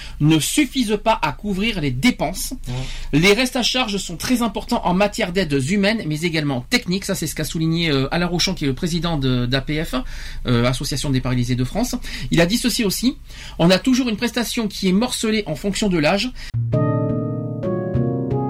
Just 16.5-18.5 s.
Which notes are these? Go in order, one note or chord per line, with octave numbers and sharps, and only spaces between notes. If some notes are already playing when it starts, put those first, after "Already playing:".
A#2
C3 D#3 A3 D4 A4 D#5
A#3
E3 G3 F4 F#4 C#5
C3 A#3 F4
C3 G#4